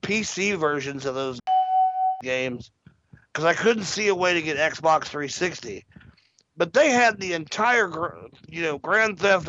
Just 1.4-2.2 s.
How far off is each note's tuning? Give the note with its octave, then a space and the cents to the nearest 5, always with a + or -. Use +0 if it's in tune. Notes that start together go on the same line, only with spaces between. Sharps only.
F#5 +20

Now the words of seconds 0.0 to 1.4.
PC versions of those